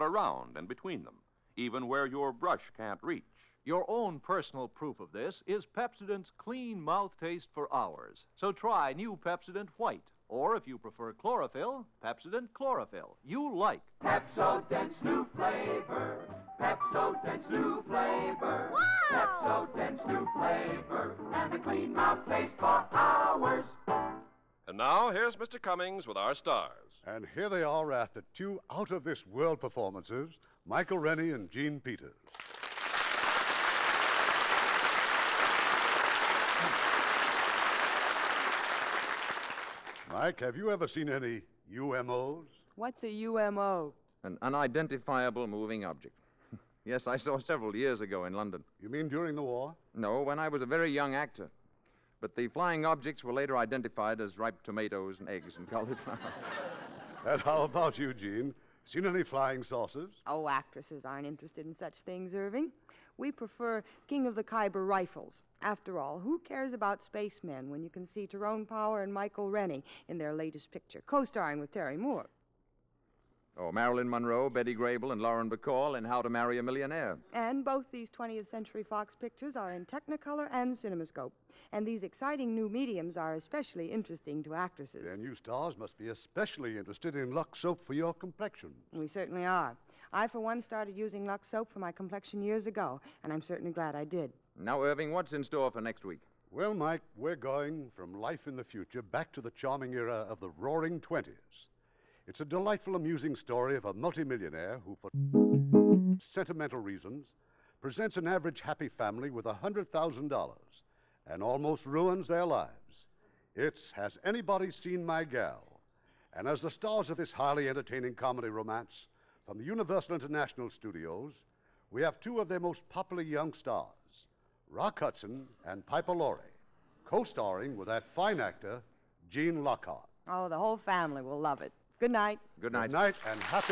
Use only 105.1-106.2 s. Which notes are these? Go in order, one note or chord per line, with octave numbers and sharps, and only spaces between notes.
C#3
G#3 B3 D#4 G#4
C#3
G#3 B3 D#4 G#4
F#3